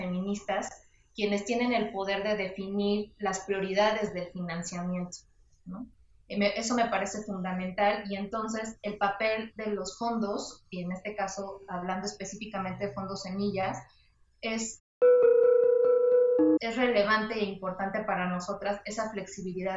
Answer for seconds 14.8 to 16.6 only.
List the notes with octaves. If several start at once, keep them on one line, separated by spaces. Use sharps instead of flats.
B4
A#4
B4
B4
B4
B4
D#4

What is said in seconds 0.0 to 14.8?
feministas quienes tienen el poder de definir las prioridades del financiamiento. Eso me parece fundamental y entonces el papel de los fondos, y en este caso hablando específicamente de fondos semillas, es,